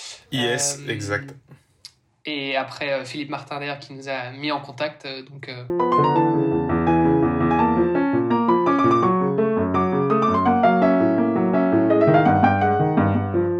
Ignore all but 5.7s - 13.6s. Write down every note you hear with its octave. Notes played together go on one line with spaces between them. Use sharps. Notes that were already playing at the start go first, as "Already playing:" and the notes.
Already playing: F3
B3 B5
C6
D3
A#5
E3 A5
C#3
E2
E2
E3 G#5
C#3
E2
E2
G#5
A#3 A5
F3
C#4
A#2
A#3 A#5
F3 B5
C#4 D6
D6
A#2
D6
F#3 C#6
C#3
A3
F#2
F#3 D6
C#3
A3 D#6
D6
F#2
C6
A#3 F#5
F#3 F5
C#4 E5
A2
A#3
F#3
C#4 E5
A2
G#3 D#5
E5
D#3
F5
G2 F#5
G2 G5
G#3 F#5
D#3
G2
G2
F3